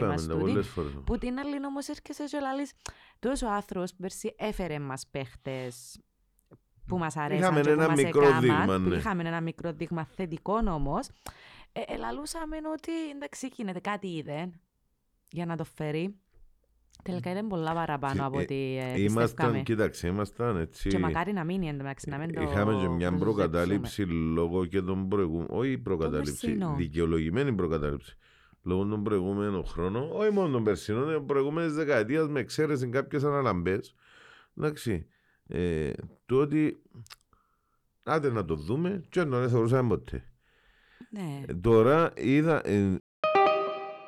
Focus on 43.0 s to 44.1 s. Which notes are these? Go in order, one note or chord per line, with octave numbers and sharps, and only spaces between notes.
D#5
G4
D#5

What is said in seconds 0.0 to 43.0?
Είπαμε μας τα τούτη. πολλές φορές. Που την άλλη όμως έρχεσαι και λαλείς, τόσος άνθρωπος πέρσι έφερε μας παίχτες που μας αρέσαν Είχαμε και που ένα μας μικρό έκαμαν, δείγμα, που ναι. Είχαμε ένα μικρό δείγμα θετικό όμως. Ε, ελαλούσαμε ότι εντάξει γίνεται κάτι είδε για να το φέρει. Τελικά ήταν πολλά παραπάνω από Ε, ό,τι ε, Ήμασταν, πιστεύκαμε. κοίταξε, ήμασταν έτσι. Και μακάρι να μείνει εντωμεταξύ, να μην το Είχαμε και μια το προκατάληψη λόγω και των προηγούμενων. Όχι προκατάληψη, περσινό. δικαιολογημένη προκατάληψη. Λόγω των προηγούμενων χρόνων, όχι μόνο των περσινών, των προηγούμενη δεκαετία με εξαίρεση κάποιες αναλαμπές. Εντάξει. Ε, το ότι. Άντε να το δούμε, και να δεν θεωρούσαμε ποτέ. Ναι. Ε, Τώρα είδα, ε,